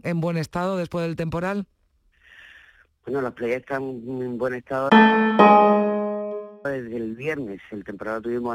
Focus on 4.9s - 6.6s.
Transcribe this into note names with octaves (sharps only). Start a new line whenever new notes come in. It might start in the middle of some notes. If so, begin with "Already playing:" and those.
A3
G#3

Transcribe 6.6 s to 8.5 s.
desde el viernes. El temporada tuvimos